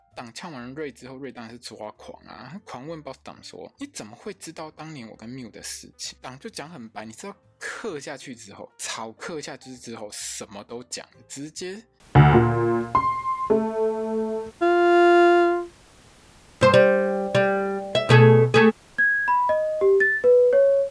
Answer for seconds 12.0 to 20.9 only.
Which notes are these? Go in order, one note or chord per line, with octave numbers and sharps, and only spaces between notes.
D2
A#2
C6
A3
F4
G2 C5
G3
G3
E5
B2 A3 G#4
A3 G#4
G#6
B5
D#5
G4
A6
B4
C#5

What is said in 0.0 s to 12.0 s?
党呛完瑞之后，瑞当然是抓狂啊！狂问 boss 党说：“你怎么会知道当年我跟缪的事情？”党就讲很白，你知道刻下去之后，草刻下去之后，什么都讲，直接